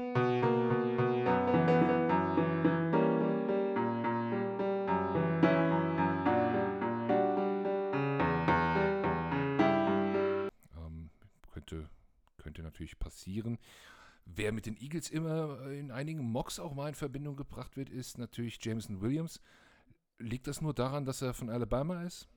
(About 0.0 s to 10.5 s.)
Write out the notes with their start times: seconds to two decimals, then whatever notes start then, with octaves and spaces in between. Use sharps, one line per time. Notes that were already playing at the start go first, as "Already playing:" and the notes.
Already playing: B3
0.15 B2
0.42 B2 A#3
0.70 B2
0.98 B2
1.26 F#2 B3
1.47 B3
1.54 E3
1.68 B3
1.81 E3
1.89 B3
2.09 F#2
2.37 E3
2.64 E3
2.93 G3 A#3 C#4
3.21 G3
3.48 G3
3.76 A#2
4.04 A#2
4.32 G3
4.59 G3
4.88 F#2
5.15 E3
5.43 E3 C#4 E4
5.70 F#2
5.98 F#2
6.26 A#2 D4 F#4
6.53 G3
6.81 A#2
7.09 G3 D4 F#4
7.37 G3
7.65 G3
7.93 C#3
8.20 E2
8.48 E2
8.75 G3
9.04 E2
9.31 C#3
9.59 G2 E4 G4
9.87 G2
10.14 G3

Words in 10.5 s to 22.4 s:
Ähm, könnte, könnte natürlich passieren. Wer mit den Eagles immer in einigen Mocks auch mal in Verbindung gebracht wird, ist natürlich Jameson Williams. Liegt das nur daran, dass er von Alabama ist?